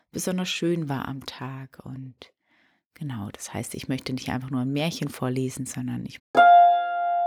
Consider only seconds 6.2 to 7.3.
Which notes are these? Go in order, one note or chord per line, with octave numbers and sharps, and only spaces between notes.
F5 G#5